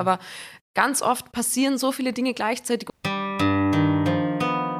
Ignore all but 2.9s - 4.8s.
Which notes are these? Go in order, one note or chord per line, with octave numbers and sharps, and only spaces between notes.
G3
G2
D#3
F3
B3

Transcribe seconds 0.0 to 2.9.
aber ganz oft passieren so viele Dinge gleichzeitig